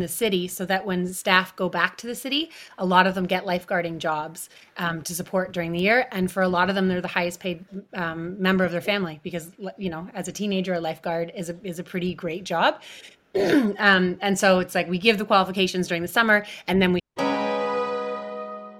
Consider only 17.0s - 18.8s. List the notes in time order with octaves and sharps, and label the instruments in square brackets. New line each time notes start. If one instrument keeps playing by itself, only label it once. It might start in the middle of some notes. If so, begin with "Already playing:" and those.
[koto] F#3 G#3 G5 [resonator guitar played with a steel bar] C#4 [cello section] B4 [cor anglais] D#5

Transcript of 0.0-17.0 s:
the city so that when staff go back to the city a lot of them get lifeguarding jobs um, to support during the year. And for a lot of them they're the highest paid um, member of their family because you know as a teenager a lifeguard is a is a pretty great job. Um, and so it's like we give the qualifications during the summer and then we